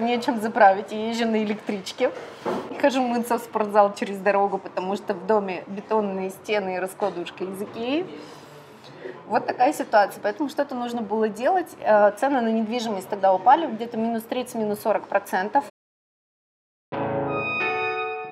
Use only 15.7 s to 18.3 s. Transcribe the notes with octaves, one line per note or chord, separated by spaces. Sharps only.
E2 A2 C#3
D#6
F#4 A4